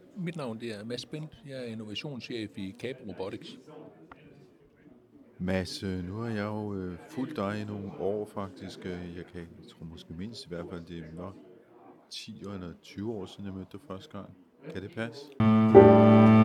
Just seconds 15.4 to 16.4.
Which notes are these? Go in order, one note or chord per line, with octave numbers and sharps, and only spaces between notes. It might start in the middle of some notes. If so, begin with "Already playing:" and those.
Already playing: A2
A2 G3 D4 G4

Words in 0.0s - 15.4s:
Mit navn det er Mads Bent. Jeg er innovationschef i Cap Robotics. Mads, øh, nu har jeg jo øh, fulgt dig i nogle år faktisk. Øh, Jeg kan, jeg tror måske mindst i hvert fald, det er nok 10 år eller 20 år siden, jeg mødte dig første gang. Kan det passe?